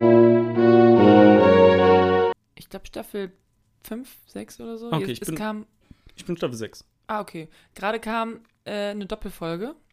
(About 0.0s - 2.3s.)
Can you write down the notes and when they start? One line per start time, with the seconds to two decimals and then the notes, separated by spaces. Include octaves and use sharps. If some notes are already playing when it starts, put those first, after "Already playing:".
Already playing: A#2 E4
0.56 A#2 F#4
0.97 G#2 F#4 A#4
1.39 F#2 A#4 C#5
1.81 F#4 A#4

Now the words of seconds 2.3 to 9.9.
Ich glaube Staffel 5, 6 oder so. Okay, Jetzt- ich bin- kam, Ich bin Staffel 6. ah, okay. Gerade kam äh, eine Doppelfolge